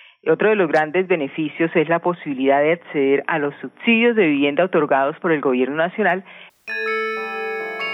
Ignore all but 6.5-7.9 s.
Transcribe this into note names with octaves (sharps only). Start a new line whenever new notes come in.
A3 G#6 A6 D#7
E6 C#7
G3 A4
F3 E4
G2 G#4 F5 C#6 C#7 F7